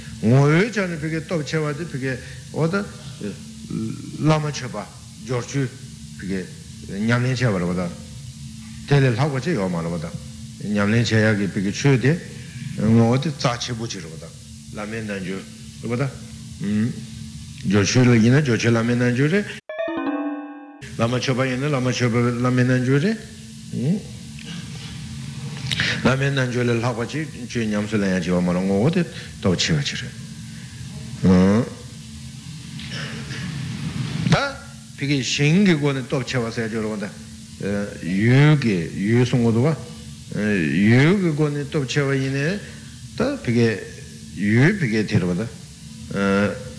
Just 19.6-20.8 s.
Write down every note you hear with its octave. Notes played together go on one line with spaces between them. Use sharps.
D#5
E5
E4
C#4
D4